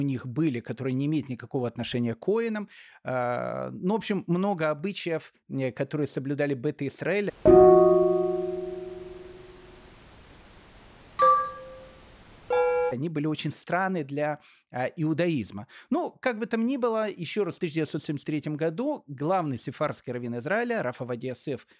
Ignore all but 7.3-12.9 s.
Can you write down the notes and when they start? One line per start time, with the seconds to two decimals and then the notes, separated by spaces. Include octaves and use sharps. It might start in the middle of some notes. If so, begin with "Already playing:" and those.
7.46 F4 F#4 D#5
11.19 C5 D6
12.50 B4 G#5